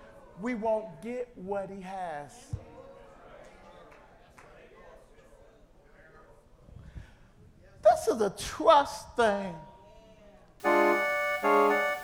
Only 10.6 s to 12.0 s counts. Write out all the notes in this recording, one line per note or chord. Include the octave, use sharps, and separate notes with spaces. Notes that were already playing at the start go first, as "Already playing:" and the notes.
G#3 D4 F4 G#4 D5 F#5
G#3 D4 G#4 C#5 F5
D5 F#5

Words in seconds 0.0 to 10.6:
we won't get what He has. This is a trust thing.